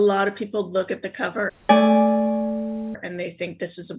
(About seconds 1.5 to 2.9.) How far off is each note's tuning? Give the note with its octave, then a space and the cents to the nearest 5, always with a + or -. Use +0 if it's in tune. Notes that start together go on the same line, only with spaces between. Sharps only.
A3 +0 D5 +0 G#5 +0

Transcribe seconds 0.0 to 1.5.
lot of people look at the cover